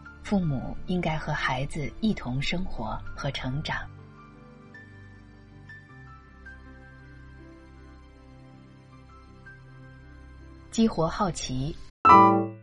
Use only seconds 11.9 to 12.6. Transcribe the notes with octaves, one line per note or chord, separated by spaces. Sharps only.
E6
A2 G3 B5 D6